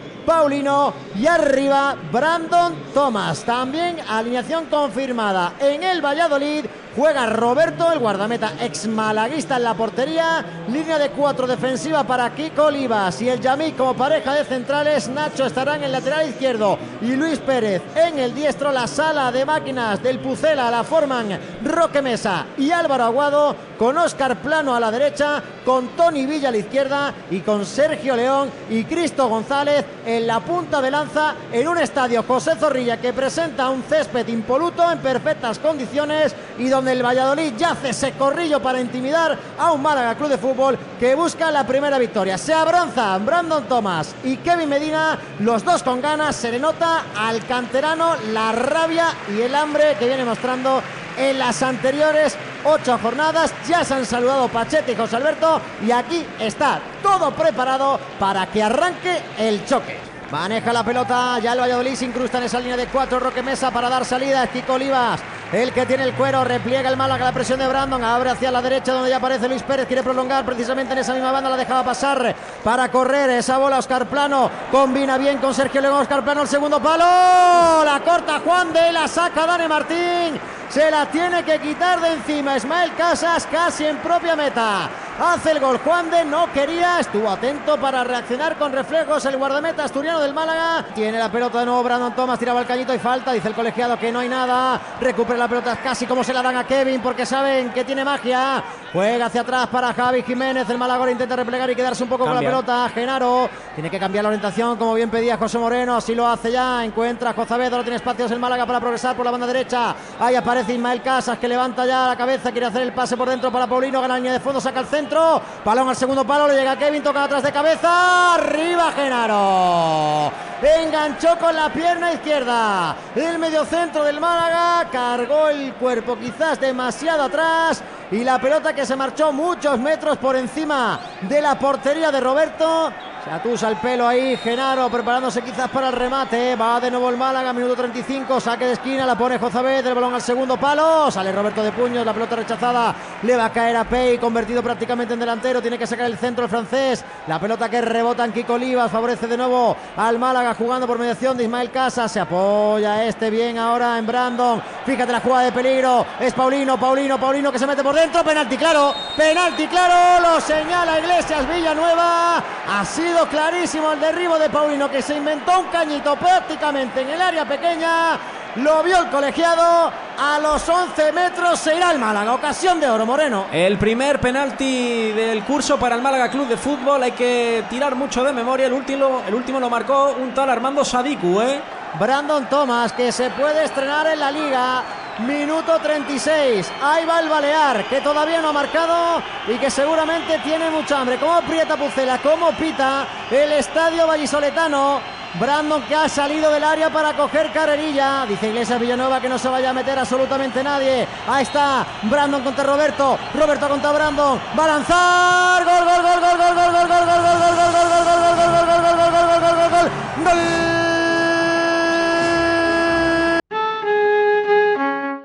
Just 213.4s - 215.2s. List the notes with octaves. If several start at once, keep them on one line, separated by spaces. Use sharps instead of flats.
A4
G#4
G#4
C#4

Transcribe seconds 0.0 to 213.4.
Paulino y arriba Brandon Thomas. También alineación confirmada en el Valladolid. Juega Roberto, el guardameta ex malaguista en la portería. Línea de cuatro defensiva para Kiko Olivas y el Yamí como pareja de centrales. Nacho estará en el lateral izquierdo y Luis Pérez en el diestro. La sala de máquinas del Pucela la forman Roque Mesa y Álvaro Aguado con Oscar Plano a la derecha, con Tony Villa a la izquierda y con Sergio León y Cristo González en la punta de lanza en un estadio José Zorrilla que presenta un césped impoluto en perfectas condiciones y donde el Valladolid yace ese corrillo para intimidar a un Málaga Club de Fútbol que busca la primera victoria. Se abranzan Brandon Thomas y Kevin Medina, los dos con ganas, se le nota al canterano la rabia y el hambre que viene mostrando en las anteriores ocho jornadas. Ya se han saludado Pachete y José Alberto y aquí está todo preparado para que arranque el choque. Maneja la pelota, ya el Valladolid se incrusta en esa línea de cuatro, Roque Mesa para dar salida, es Kiko Olivas, el que tiene el cuero, repliega el Málaga, la presión de Brandon, abre hacia la derecha donde ya aparece Luis Pérez, quiere prolongar precisamente en esa misma banda, la dejaba pasar para correr esa bola Oscar Plano, combina bien con Sergio León, Oscar Plano el segundo palo, la corta Juan de la saca Dani Martín, se la tiene que quitar de encima Ismael Casas casi en propia meta. Hace el gol Juan de, no quería, estuvo atento para reaccionar con reflejos el guardameta asturiano del Málaga. Tiene la pelota de nuevo Brandon Thomas, tiraba el cañito y falta, dice el colegiado que no hay nada. Recupera la pelota casi como se la dan a Kevin porque saben que tiene magia. Juega hacia atrás para Javi Jiménez, el Málaga intenta replegar y quedarse un poco con la pelota. Genaro tiene que cambiar la orientación como bien pedía José Moreno, así lo hace ya. Encuentra a Jozavedo, no tiene espacios el Málaga para progresar por la banda derecha. Ahí aparece Ismael Casas que levanta ya la cabeza, quiere hacer el pase por dentro para Paulino, gana la línea de fondo, saca el centro. Balón al segundo palo, le llega Kevin, toca atrás de cabeza. Arriba Genaro. Enganchó con la pierna izquierda. El mediocentro del Málaga cargó el cuerpo quizás demasiado atrás. Y la pelota que se marchó muchos metros por encima de la portería de Roberto. Se atusa el pelo ahí, Genaro preparándose quizás para el remate. Va de nuevo el Málaga, minuto 35, saque de esquina, la pone Jozabed, el balón al segundo palo. Sale Roberto de Puños, la pelota rechazada. Le va a caer a Pei, convertido prácticamente en delantero. Tiene que sacar el centro el francés. La pelota que rebota en Kiko Olivas, favorece de nuevo al Málaga jugando por mediación de Ismael Casa. Se apoya este bien ahora en Brandon. Fíjate la jugada de peligro. Es Paulino, Paulino, Paulino que se mete por dentro. Penalti claro, penalti claro. Lo señala Iglesias Villanueva. Ha sido clarísimo el derribo de Paulino que se inventó un cañito prácticamente en el área pequeña. Lo vio el colegiado. A los 11 metros se irá el Málaga. Ocasión de oro, Moreno. El primer penalti del curso para el Málaga Club de Fútbol. Hay que tirar mucho de memoria. El último, el último lo marcó un tal Armando Sadiku, ¿eh? Brandon Thomas, que se puede estrenar en la liga. Minuto 36. Ahí va el Balear, que todavía no ha marcado y que seguramente tiene mucha hambre. Como aprieta Pucela, como pita el estadio vallisoletano. Brandon que ha salido del área para coger carrerilla. Dice Iglesias Villanueva que no se vaya a meter absolutamente nadie. Ahí está Brandon contra Roberto. Roberto contra Brandon. Va. Gol, gol, gol, gol, gol, gol, gol, gol, gol, gol, gol, gol, gol, gol,